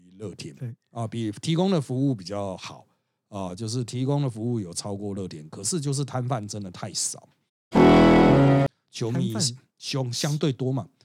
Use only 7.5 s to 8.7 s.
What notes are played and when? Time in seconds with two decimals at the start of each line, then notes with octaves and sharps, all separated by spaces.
7.75 E1 E4 F#4
8.26 C#3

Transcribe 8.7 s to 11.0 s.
球迷兄相对多嘛，